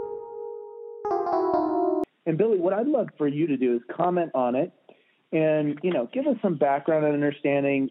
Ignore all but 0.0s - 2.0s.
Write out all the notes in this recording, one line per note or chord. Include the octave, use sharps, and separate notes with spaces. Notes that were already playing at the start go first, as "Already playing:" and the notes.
Already playing: G#4 A#4
G#4
F4 G4
F4
E4 F#4
D#4 F4